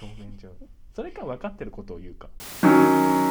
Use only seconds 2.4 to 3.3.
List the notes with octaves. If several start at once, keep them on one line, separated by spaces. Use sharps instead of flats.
D#3 F#3 C#4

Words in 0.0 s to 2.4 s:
表面上。それか分かってることを言うか。